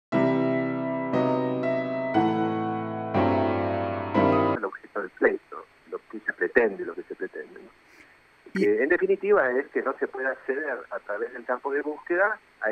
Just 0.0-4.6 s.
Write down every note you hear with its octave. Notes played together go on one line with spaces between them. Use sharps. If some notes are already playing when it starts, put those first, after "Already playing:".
C3 E3 G3 E5
C3 F#3 B3 D#4 D#5
E5
A2 E3 A3 F#5
G2 F#3 A3 C4 E4 G5
G2 D#3 G3 C4 E4 B5
D#6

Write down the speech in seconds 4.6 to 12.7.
el objeto del pleito, lo que se pretende, lo que se pretende. ¿no? En definitiva es que no se pueda acceder a través del campo de búsqueda a